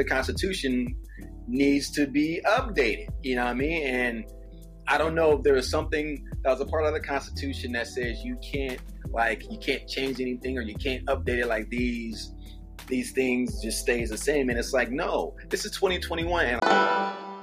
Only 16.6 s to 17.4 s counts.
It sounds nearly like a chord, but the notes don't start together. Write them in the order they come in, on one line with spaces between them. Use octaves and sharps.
B4 A4 G3